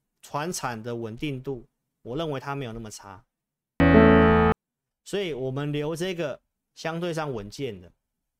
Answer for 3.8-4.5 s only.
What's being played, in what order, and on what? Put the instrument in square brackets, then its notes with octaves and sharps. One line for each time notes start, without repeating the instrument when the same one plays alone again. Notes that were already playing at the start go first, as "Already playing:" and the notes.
Already playing: [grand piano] E2 [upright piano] C#4
[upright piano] A3